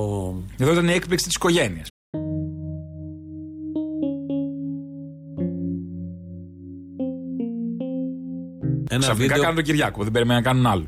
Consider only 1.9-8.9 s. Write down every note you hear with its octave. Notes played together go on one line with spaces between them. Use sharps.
F2 D#3 D#4
D#4
C#4
C#4
F#2 F3 C#4
C4
A#3
C4
C#2 C3 D#3